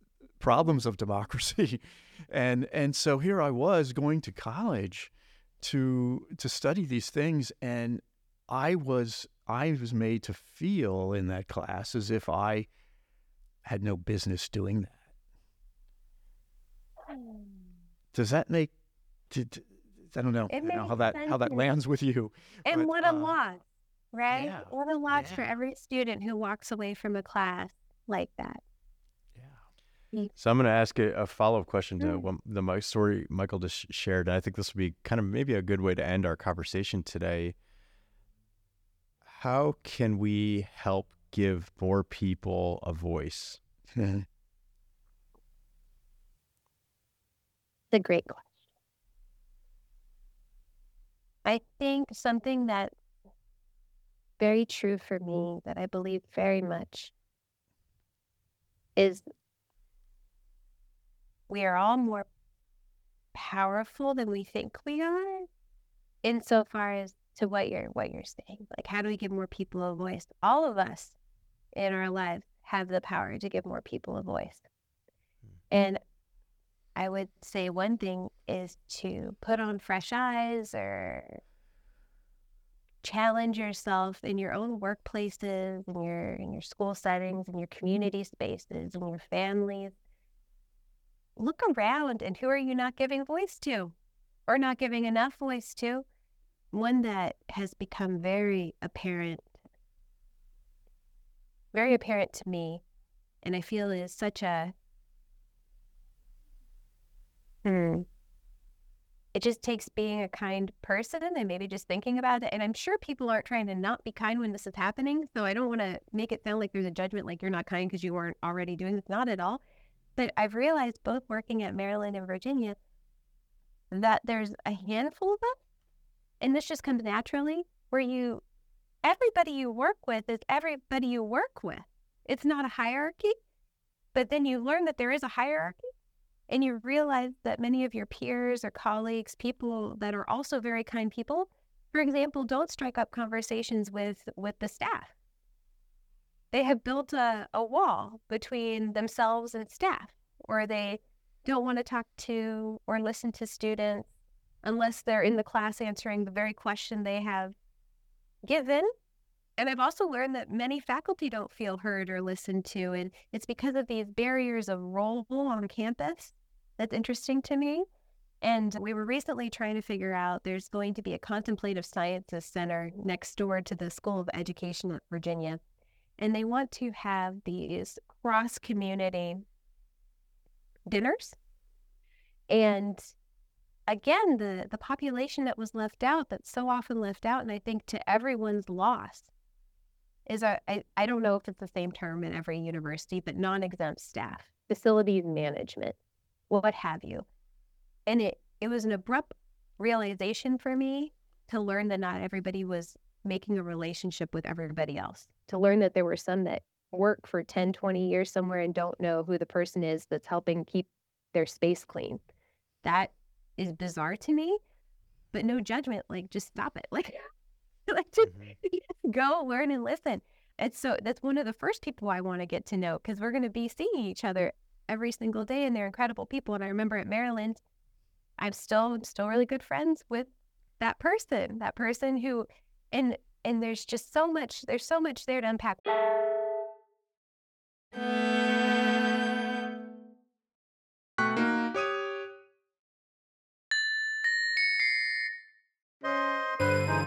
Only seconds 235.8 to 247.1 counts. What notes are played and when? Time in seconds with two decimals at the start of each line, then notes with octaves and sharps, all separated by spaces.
235.86 G#4 A4 E5 A5
237.96 A3 B3 G6
241.18 B2 A3 G5 C#6 F#6 B6
241.37 A#3 D#4 F#4 A#4
241.74 G4 C#5 D#6 D#7
243.71 A6
244.24 A#6
244.57 C#7
244.80 C7
246.04 C#4 C5 D#5 C6
246.60 G2 D3 B4 C5 D#7
246.87 E3 G#3 D#4 C5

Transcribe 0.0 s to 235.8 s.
problems of democracy. and and so here I was going to college to to study these things and I was I was made to feel in that class as if I had no business doing that. Hmm. Does that make did, I don't know. I don't know how that how that lands with you. And but, what a uh, loss, right? Yeah, what a loss yeah. for every student who walks away from a class like that. Yeah. So I'm going to ask a, a follow up question to mm. the my story Michael just shared. And I think this will be kind of maybe a good way to end our conversation today. How can we help give more people a voice? It's a great question. I think something that very true for me that I believe very much is we are all more powerful than we think we are insofar as to what you're what you're saying. Like how do we give more people a voice? All of us in our lives have the power to give more people a voice. Hmm. And I would say one thing is to put on fresh eyes or challenge yourself in your own workplaces, in your in your school settings, in your community spaces, in your families. Look around and who are you not giving voice to or not giving enough voice to? One that has become very apparent very apparent to me and I feel is such a Hmm. It just takes being a kind person and maybe just thinking about it. And I'm sure people aren't trying to not be kind when this is happening. So I don't want to make it sound like there's a judgment like you're not kind because you weren't already doing this. Not at all. But I've realized both working at Maryland and Virginia that there's a handful of us, and this just comes naturally, where you, everybody you work with is everybody you work with. It's not a hierarchy, but then you learn that there is a hierarchy and you realize that many of your peers or colleagues, people that are also very kind people, for example, don't strike up conversations with with the staff. They have built a, a wall between themselves and staff, or they don't want to talk to or listen to students unless they're in the class answering the very question they have given. And I've also learned that many faculty don't feel heard or listened to. And it's because of these barriers of role on campus that's interesting to me. And we were recently trying to figure out there's going to be a contemplative sciences center next door to the School of Education at Virginia. And they want to have these cross community dinners. And again, the, the population that was left out, that's so often left out, and I think to everyone's loss, is a, I, I don't know if it's the same term in every university, but non exempt staff, facilities management what have you. And it it was an abrupt realization for me to learn that not everybody was making a relationship with everybody else. To learn that there were some that work for 10, 20 years somewhere and don't know who the person is that's helping keep their space clean. That is bizarre to me, but no judgment. Like, just stop it. Like, like just mm-hmm. go learn and listen. And so that's one of the first people I want to get to know because we're going to be seeing each other every single day and they're incredible people. And I remember at Maryland, I'm still I'm still really good friends with that person, that person who and and there's just so much there's so much there to unpack.